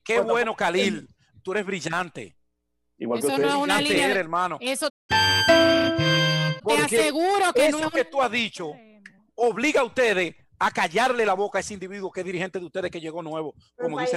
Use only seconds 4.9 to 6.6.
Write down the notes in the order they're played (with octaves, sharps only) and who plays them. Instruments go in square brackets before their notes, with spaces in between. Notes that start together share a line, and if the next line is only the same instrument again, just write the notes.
[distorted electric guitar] F#4 A#4 [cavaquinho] A5 [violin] G6
[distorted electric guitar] B3 C#4 [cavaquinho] E4
[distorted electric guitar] D#3 [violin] C5 G6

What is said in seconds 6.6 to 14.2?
te aseguro que eso que tú has dicho obliga a ustedes a callarle la boca a ese individuo que es dirigente de ustedes que llegó nuevo, como dice